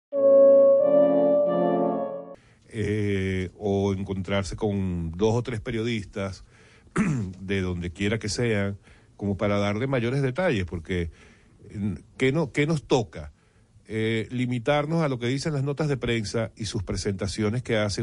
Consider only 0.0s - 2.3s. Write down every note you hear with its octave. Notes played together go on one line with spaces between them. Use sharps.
B2 A3 C#4 C#5
F2 C#3 F3 A3 C#4 D5
F2 C#3 F3 A3 D5
C#5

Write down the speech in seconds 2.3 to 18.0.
eh, o encontrarse con dos o tres periodistas, de donde quiera que sean, como para darle mayores detalles, porque eh, ¿qué, no, qué nos toca? Eh, limitarnos a lo que dicen las notas de prensa y sus presentaciones que hace